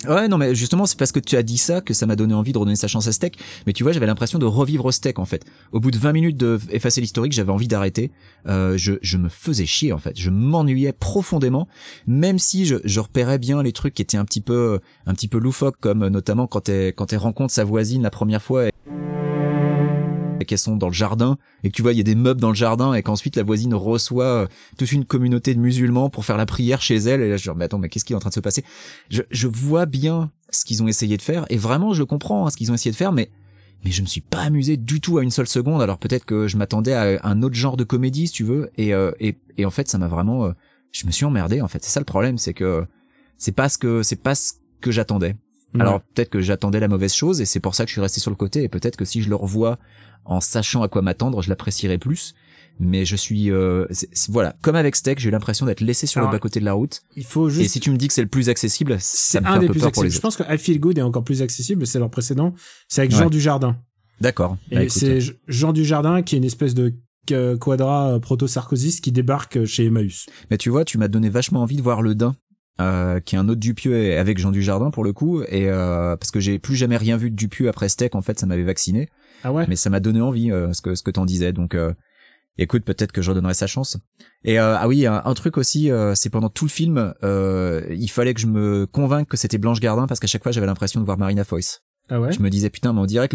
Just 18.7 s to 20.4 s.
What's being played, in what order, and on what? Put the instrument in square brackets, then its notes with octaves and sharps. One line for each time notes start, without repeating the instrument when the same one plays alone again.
[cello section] D3 F3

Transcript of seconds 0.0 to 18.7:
Ouais, non, mais justement, c'est parce que tu as dit ça que ça m'a donné envie de redonner sa chance à Steak. Mais tu vois, j'avais l'impression de revivre Steak, en fait. Au bout de 20 minutes de effacer l'historique, j'avais envie d'arrêter. Euh, je, je me faisais chier, en fait. Je m'ennuyais profondément, même si je, je repérais bien les trucs qui étaient un petit un petit peu loufoques, comme notamment quand elle, quand rencontre sa voisine la première fois